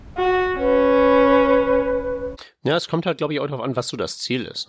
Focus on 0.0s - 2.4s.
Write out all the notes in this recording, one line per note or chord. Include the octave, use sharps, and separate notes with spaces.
F#4
C#4 B4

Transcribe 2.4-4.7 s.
Ja, es kommt halt, glaube ich, auch darauf an, was so das Ziel ist.